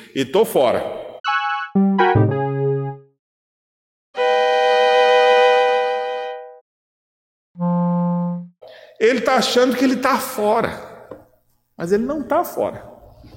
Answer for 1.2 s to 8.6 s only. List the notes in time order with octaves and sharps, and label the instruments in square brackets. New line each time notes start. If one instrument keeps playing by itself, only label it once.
[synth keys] G#5 C#6 E6 F#6
G3
F#4 A#4 G5 G#5 B5
A2 C3 D#4 G4
C#3 G#4
[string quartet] B4 D#5 G5
[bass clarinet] F3